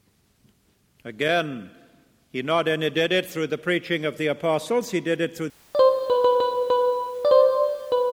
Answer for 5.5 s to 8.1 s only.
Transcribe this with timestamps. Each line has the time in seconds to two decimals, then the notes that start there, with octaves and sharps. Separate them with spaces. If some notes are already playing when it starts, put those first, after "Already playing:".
5.75 D5
5.79 C5
6.10 B4
6.24 B4
6.40 B4
6.70 B4
7.25 D5
7.31 C5
7.92 B4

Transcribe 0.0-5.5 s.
Again, He not only did it through the preaching of the apostles, He did it through